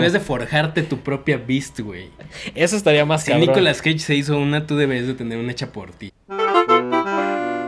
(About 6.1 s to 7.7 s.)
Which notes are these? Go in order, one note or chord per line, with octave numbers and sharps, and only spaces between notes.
G3
A4
G4
F4 A4
B2 F4 A4
E4 G4
G3
E4
D4 F4
B2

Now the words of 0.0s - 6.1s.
debes de forjarte tu propia Beast, güey. Eso estaría más Si cabrón. Nicolas Cage se hizo una, tú deberías de tener una hecha por ti.